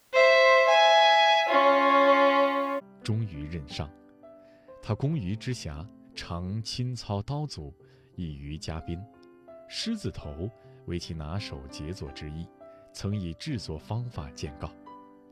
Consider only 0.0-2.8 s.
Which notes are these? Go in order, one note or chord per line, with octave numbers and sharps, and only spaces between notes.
C5 E5
E5 G#5
C#4 F4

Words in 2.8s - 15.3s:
终于任上。他工于之暇，常亲操刀俎，以娱嘉宾。狮子头为其拿手杰作之一，曾以制作方法见告。